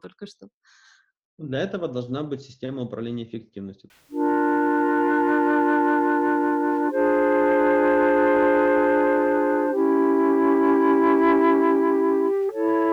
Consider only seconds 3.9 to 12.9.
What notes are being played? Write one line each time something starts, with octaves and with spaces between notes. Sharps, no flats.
D4 F4 A#4
D4 F4 G#4 C5
C#4 E4 G4
E4 A4 C#5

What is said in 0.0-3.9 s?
только что. Для этого должна быть система управления эффективностью.